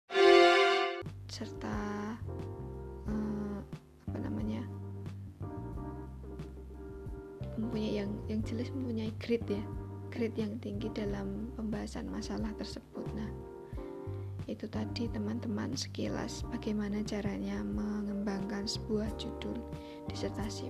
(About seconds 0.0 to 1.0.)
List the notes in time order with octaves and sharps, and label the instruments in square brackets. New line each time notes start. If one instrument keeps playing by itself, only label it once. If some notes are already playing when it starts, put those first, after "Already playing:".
[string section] F4 G4 C5 F5 F#5